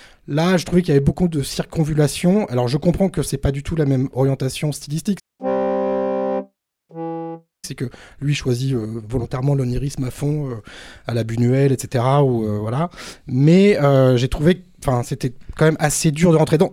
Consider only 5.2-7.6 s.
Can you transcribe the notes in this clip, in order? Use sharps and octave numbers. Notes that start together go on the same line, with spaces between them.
G3 C4
E3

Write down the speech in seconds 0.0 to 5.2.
Là, je trouvais qu'il y avait beaucoup de circonvulation. Alors, je comprends que c'est pas du tout la même orientation stylistique.